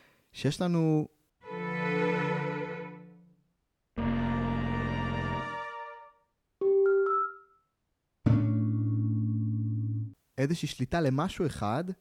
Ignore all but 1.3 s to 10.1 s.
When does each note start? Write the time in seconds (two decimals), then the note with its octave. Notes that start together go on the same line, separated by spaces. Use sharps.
1.45 D3 F3 A4 B4
3.98 F1 A#3 A#4 D5 A#5
6.61 G4
6.86 F6
7.06 E6
8.26 A2 A3 C#4 D4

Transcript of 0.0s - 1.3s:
שיש לנו